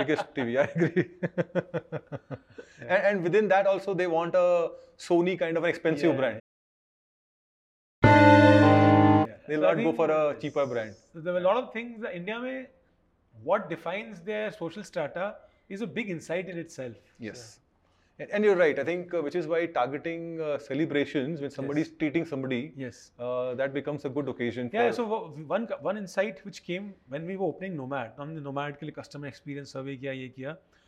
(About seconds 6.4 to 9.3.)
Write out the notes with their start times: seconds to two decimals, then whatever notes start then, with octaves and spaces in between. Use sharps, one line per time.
8.04 G#2 D4 C5 D#5 A5
8.61 D#3 G#3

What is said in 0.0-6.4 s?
biggest TV. I agree. and, and within that also they want a Sony kind of an expensive Yeah, brand.